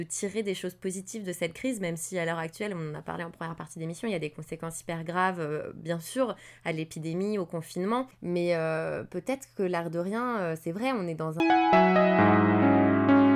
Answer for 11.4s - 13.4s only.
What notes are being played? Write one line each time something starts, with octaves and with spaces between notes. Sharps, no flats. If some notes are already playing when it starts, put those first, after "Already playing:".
Already playing: E4 G#5
F#5
F#3 E5
D#5
G#2
C#4
C#4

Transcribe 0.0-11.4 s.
tirer des choses positives de cette crise, même si à l'heure actuelle, on en a parlé en première partie d'émission, il y a des conséquences hyper graves, euh, bien sûr, à l'épidémie, au confinement, mais euh, peut-être que l'art de rien, euh, c'est vrai, on est dans